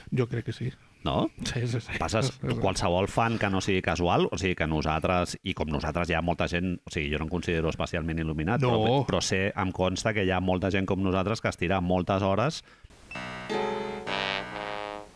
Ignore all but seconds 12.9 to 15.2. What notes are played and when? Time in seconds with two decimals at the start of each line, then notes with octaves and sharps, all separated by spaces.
13.11 B1 E7
13.49 C2 F#3 G#3 G#4 A4
14.07 B1 G2
14.52 G#2